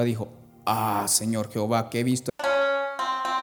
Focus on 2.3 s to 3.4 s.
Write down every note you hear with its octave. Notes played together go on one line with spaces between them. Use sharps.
D4
C#4
C4
C4